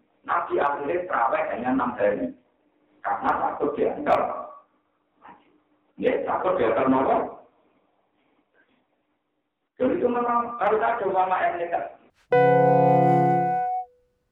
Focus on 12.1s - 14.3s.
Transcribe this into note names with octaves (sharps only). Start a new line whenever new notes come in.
C#3 F3 B4 F#5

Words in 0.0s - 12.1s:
Nabi akhirnya terawih hanya enam hari. Karena takut dianggap Ya, takut dia akan nolong. Jadi itu memang harus ada ulama yang nekat.